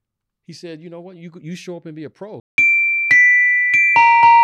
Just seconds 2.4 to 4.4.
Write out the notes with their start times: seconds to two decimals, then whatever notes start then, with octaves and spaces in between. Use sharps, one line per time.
2.58 D7
3.11 B6
3.74 D7
3.96 A#5
4.23 A#5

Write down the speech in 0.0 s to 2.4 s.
He said, you know what, you you show up and be a pro.